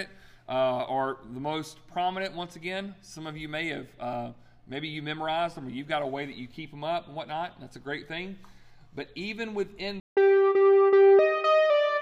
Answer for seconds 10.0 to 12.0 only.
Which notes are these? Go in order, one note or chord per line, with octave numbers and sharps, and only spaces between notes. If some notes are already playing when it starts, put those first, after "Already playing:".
G4
G4
G4
D#5
D#5
D5